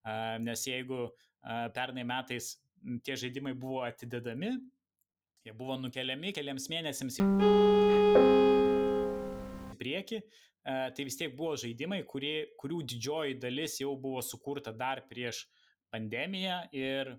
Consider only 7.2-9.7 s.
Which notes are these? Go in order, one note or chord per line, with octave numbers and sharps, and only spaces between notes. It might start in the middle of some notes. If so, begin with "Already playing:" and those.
Already playing: G3
G#4
C4